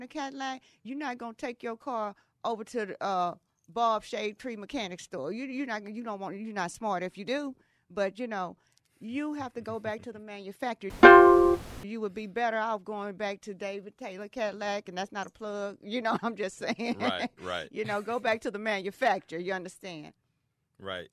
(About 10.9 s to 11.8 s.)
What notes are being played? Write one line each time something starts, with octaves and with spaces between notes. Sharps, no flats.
F4 G4 C5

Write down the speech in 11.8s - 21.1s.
You would be better off going back to David Taylor Cadillac, and that's not a plug. You know, I'm just saying. Right, right. you know, go back to the manufacturer. You understand? Right.